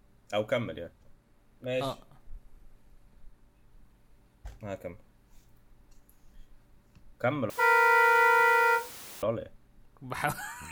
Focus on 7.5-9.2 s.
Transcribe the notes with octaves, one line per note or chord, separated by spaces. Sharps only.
A#4 B4 B5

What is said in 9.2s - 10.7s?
ولا إيه؟ بحاول